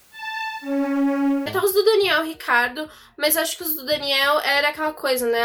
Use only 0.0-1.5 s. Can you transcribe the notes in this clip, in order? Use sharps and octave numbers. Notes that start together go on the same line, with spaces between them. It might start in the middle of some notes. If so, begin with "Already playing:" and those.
A5
C#4